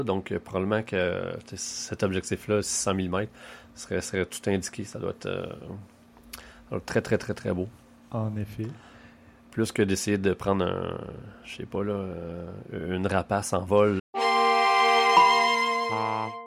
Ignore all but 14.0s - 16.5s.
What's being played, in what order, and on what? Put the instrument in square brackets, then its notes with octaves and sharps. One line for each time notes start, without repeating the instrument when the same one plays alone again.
[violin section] A#3 C6 [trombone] G4
[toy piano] B5
[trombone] A2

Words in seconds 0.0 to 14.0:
donc, euh, probablement que cet objectif-là, 600 mm, serait, serait tout indiqué. Ça doit être, euh, très, très, très, très beau. En effet. plus que d'essayer de prendre un, je sais pas là, euh, une rapace en vol.